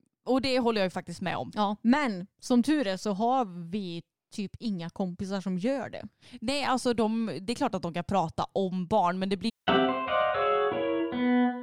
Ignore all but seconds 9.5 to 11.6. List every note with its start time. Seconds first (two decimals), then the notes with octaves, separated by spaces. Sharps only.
9.68 C4 G4 E5 F#5
9.89 C5
10.08 C5 D5 D#5 F5 F#5
10.34 F#4 G#4 C#5 F5 E6
10.72 E4 A#4 C#5
11.12 B3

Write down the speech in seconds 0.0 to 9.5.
och det håller jag ju faktiskt med om. Ja, men som tur är så har vi typ inga kompisar som gör det. Nej, alltså de, det är klart att de kan prata om barn men det blir